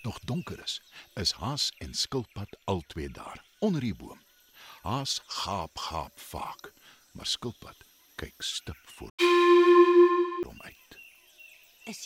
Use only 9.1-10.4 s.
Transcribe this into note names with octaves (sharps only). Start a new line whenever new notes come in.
F4